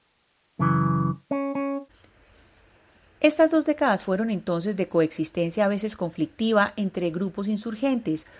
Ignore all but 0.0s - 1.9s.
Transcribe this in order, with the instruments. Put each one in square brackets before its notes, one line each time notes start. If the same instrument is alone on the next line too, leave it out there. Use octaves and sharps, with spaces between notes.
[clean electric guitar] F#2 C#3 E3
C#4
C#4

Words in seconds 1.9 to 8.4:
Estas dos décadas fueron entonces de coexistencia a veces conflictiva entre grupos insurgentes,